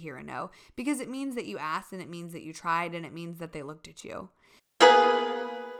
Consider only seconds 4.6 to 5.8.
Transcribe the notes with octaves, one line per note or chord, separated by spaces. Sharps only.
A#3 B3 G#4 B4